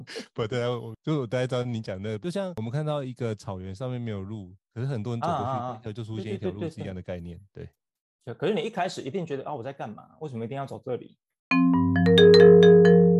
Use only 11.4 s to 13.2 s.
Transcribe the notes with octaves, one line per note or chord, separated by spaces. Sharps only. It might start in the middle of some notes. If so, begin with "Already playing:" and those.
F3 C4
G2
F3
A#4
F3 G#4
A#4
F3 G#4
F3 G#4
F3 A#4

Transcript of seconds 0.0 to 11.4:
不对啊，我就我大概知道你讲的，就像我们看到一个草原上面没有路，可是很多人走过去，啊啊啊就出现一条路是一样的概念，对。可是你一开始一定觉得啊，我在干嘛？为什么一定要走这里？